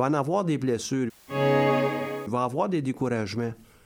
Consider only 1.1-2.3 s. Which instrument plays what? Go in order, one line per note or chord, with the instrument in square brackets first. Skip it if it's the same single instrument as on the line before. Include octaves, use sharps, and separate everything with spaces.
[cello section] C#3 B3 D#4 G#4 C#5